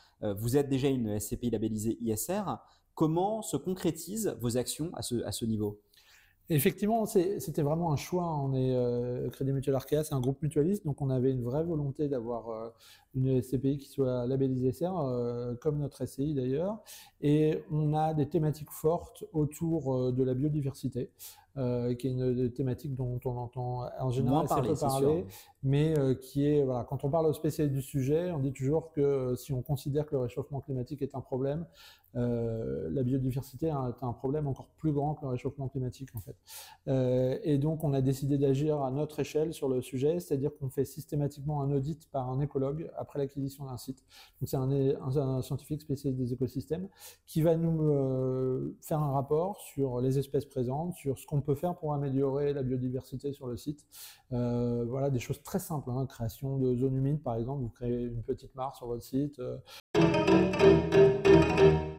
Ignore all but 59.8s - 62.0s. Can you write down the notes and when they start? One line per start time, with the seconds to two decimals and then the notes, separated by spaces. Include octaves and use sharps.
59.95 C#2 C#3 E3
60.02 D4
60.14 D#4
60.28 F#2 D3 E4
60.54 D4
60.60 D#2 C#3 E3 D#4
60.92 C#2 C3 D#3
61.25 D#2 C#3 E3 C#4
61.34 D#4
61.42 C#4
61.50 B3
61.58 D#2 D#3 C4